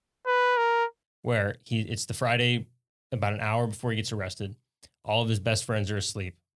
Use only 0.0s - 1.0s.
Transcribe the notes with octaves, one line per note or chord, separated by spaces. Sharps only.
B4
A#4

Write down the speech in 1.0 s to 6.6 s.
where he it's the Friday about an hour before he gets arrested. All of his best friends are asleep.